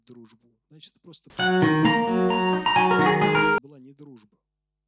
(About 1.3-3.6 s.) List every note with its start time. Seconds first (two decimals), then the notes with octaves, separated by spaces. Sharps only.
1.39 F#3 F#5
1.62 D#3
1.85 A#3 A#5
2.07 F#3
2.30 F#3 A#5
2.53 D#4
2.66 A#5
2.76 F#3 G#5
2.91 A#4
2.99 D#3 F#4
3.06 G#4
3.21 G#3 G#4
3.35 A#4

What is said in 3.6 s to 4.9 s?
была не дружба.